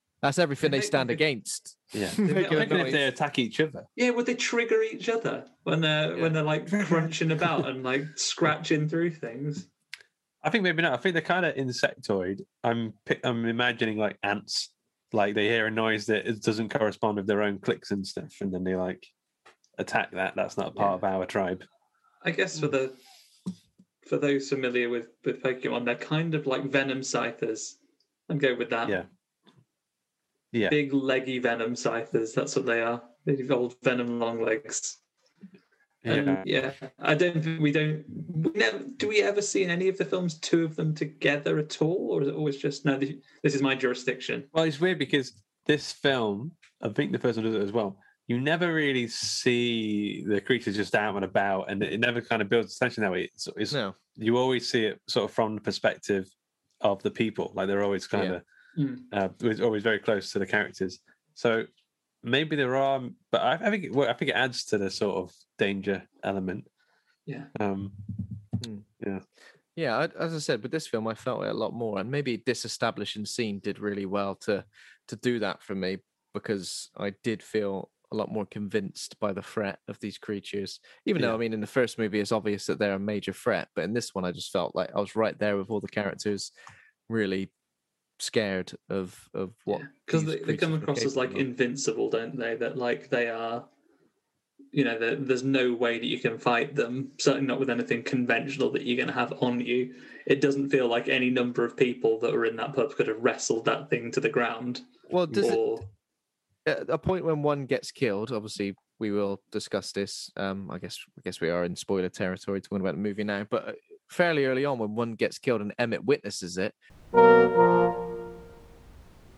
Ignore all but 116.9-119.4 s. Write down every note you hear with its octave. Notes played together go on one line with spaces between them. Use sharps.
B2 F#3 A#3 A#4
A#2 F3 A#3 A#4